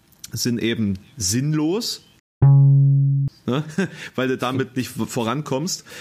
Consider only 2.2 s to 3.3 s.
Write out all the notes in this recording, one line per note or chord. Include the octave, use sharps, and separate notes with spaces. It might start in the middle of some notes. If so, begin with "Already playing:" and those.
C#3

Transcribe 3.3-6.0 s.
Ne? weil du damit nicht vorankommst,